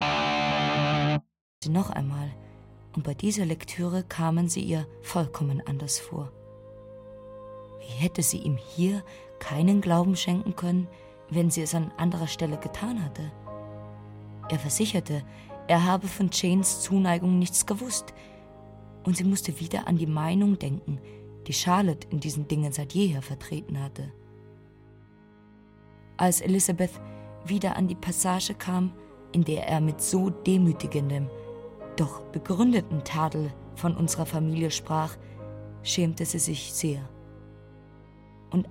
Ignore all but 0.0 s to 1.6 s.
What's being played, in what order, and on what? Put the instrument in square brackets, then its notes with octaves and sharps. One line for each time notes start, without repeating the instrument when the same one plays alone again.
[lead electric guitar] D2 D3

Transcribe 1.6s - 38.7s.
sie noch einmal, und bei dieser Lektüre kamen sie ihr vollkommen anders vor. Wie hätte sie ihm hier keinen Glauben schenken können, wenn sie es an anderer Stelle getan hatte? Er versicherte, er habe von Janes Zuneigung nichts gewusst, und sie musste wieder an die Meinung denken, die Charlotte in diesen Dingen seit jeher vertreten hatte. Als Elizabeth wieder an die Passage kam, in der er mit so demütigendem, doch begründeten Tadel von unserer Familie sprach, schämte sie sich sehr. Und